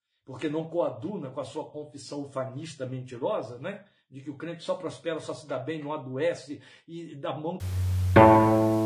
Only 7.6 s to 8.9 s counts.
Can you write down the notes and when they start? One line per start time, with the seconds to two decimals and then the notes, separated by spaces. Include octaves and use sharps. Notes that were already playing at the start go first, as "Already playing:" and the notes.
Already playing: F#2
8.16 A2